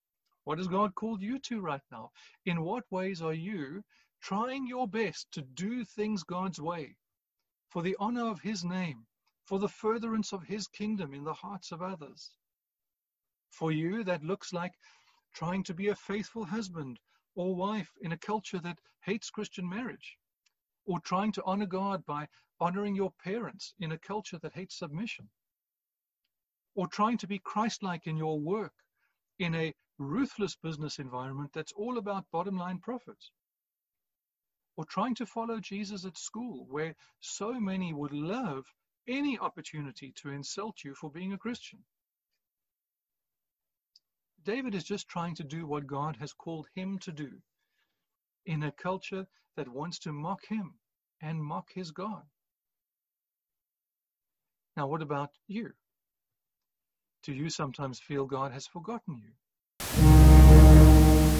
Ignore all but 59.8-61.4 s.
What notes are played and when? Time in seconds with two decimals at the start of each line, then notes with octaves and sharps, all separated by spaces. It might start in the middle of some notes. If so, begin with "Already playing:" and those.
59.95 C2 A2 D#3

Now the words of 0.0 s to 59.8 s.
What has God called you to right now? In what ways are you trying your best to do things God's way for the honor of His name, for the furtherance of His kingdom in the hearts of others? For you, that looks like trying to be a faithful husband or wife in a culture that hates Christian marriage, or trying to honor God by honoring your parents in a culture that hates submission, or trying to be Christ like in your work in a ruthless business environment that's all about bottom line profits, or trying to follow Jesus at school where so many would love any opportunity to insult you for being a Christian. David is just trying to do what God has called him to do in a culture that wants to mock him and mock his God. Now, what about you? Do you sometimes feel God has forgotten you?